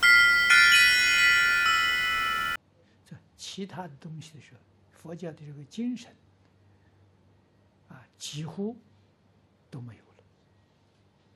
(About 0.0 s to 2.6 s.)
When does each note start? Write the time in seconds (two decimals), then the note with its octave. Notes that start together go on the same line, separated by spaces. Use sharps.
0.03 F6 B6 C7
0.50 F6 F#6 A6 C7 D7 D#7
0.72 B6 D#7 F#7
1.18 B6
1.66 E6